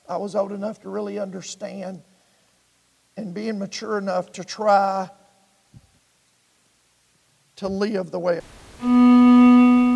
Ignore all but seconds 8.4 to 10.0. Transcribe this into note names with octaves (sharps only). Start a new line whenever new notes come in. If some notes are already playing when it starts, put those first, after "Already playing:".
B3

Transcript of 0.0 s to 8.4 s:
I was old enough to really understand and being mature enough to try to live the way